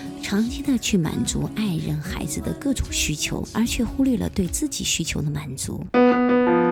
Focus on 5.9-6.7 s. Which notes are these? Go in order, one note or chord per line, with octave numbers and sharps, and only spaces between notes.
B3
B3
B3
F3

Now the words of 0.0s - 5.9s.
长期的去满足爱人、孩子的各种需求，而却忽略了对自己需求的满足。